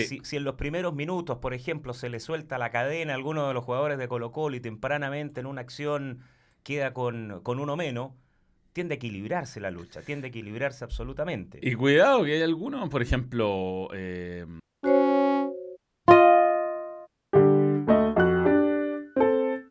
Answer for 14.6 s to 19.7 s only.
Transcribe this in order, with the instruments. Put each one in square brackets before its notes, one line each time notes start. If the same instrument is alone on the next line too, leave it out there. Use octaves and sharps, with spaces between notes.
[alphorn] C#4 [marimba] F#4 C5 C#5
[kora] F4 D#5
[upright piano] D3 G3 G4
D2 A3 D#5
F2 F#4 F#6
D4 G4
C4 A4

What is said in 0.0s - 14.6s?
Si, si en los primeros minutos, por ejemplo, se le suelta la cadena a alguno de los jugadores de Colo Colo y tempranamente en una acción queda con, con uno menos, tiende a equilibrarse la lucha, tiende a equilibrarse absolutamente. Y cuidado que hay algunos, por ejemplo, eh,